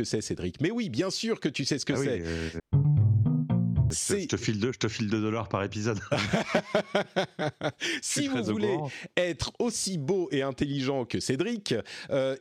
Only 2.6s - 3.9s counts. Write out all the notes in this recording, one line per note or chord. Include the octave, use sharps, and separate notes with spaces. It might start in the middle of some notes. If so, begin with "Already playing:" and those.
G2 C#3
D3
G#2 B2
C3 D#3 A#3 B3
A#2 F3 A#3
D#2 A2 C3